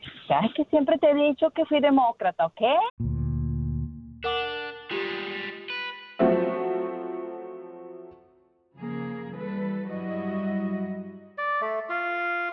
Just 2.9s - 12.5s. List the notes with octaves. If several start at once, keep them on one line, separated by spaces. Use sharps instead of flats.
D2 A#2
D4 A#4 F#5 D6
G3 G#3 F4 G4
B4
F3 F#3 A3 C4 F#4 E5
C#3 F3 A#3 G#4
E3 G3 A4 B4
G2 F#3 G3 E4 F#4 D#5
D5
A3
F4